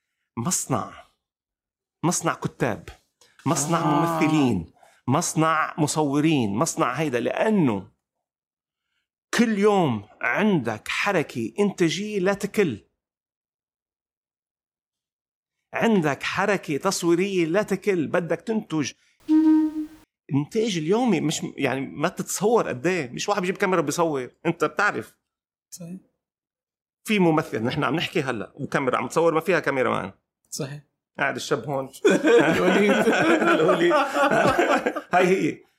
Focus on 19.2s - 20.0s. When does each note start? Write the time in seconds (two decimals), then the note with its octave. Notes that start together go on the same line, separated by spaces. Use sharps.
19.29 D#4
19.43 D#4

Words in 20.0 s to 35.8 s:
إنتاج اليومي مش يعني ما تتصور قد إيه مش واحد بيجيب كاميرا بيصور أنت بتعرف. صحيح. في ممثل نحن عم نحكي هلأ وكاميرا عم تصور ما فيها كاميرا مان صحيح. قاعد الشاب هون. الوليد. الوليد. هاي هي.